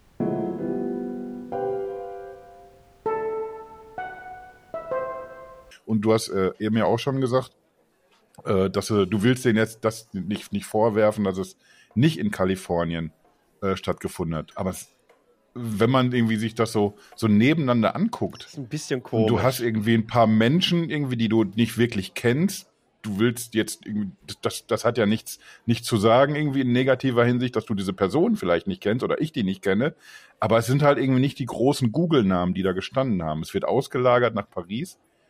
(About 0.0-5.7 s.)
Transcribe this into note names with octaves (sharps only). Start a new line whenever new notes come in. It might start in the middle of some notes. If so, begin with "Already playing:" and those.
F3 F#3 G#3 A3 E4
E3 F3 G3 B3
G4 B4 C5 F5 G5
A4
F#5
E5
C5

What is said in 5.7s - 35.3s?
Und du hast äh, eben ja auch schon gesagt, äh, dass du, du willst denen jetzt das nicht, nicht vorwerfen, dass es nicht in Kalifornien äh, stattgefunden hat. Aber es, wenn man irgendwie sich das so, so nebeneinander anguckt. Das ist ein bisschen komisch. Du hast irgendwie ein paar Menschen, irgendwie, die du nicht wirklich kennst. Du willst jetzt, das, das hat ja nichts, nichts zu sagen, irgendwie in negativer Hinsicht, dass du diese Person vielleicht nicht kennst oder ich die nicht kenne. Aber es sind halt irgendwie nicht die großen Google-Namen, die da gestanden haben. Es wird ausgelagert nach Paris.